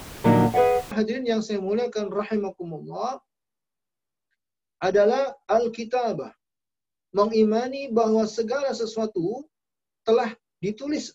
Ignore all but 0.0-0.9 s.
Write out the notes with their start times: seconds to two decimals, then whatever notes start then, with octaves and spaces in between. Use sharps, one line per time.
0.24 A#2 D3 F3 F#3 A#3 D#4
0.54 G#4 B4 D5 E5 F#5